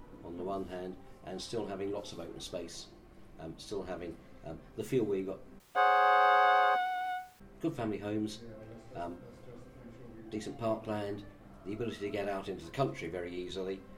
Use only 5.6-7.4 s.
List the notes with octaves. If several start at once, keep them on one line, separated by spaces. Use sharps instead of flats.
G#4 C5 C#5 F#5